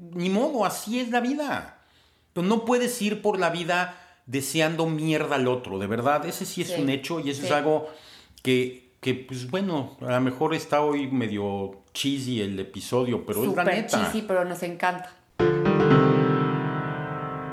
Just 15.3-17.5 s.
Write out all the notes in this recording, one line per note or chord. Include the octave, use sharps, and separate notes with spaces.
D3 F3
D#3 G3
D3
C3 D#3